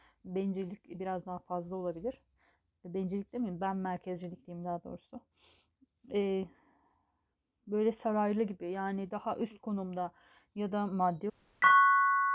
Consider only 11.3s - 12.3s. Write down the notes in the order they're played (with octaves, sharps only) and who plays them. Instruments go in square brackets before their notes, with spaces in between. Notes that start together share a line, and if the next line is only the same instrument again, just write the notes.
[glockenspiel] C#6 F#6 B6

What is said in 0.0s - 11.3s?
Bencillik biraz daha fazla olabilir. Bencillik demeyeyim, ben merkezcilik diyeyim daha doğrusu. E, böyle saraylı gibi yani daha üst konumda ya da maddi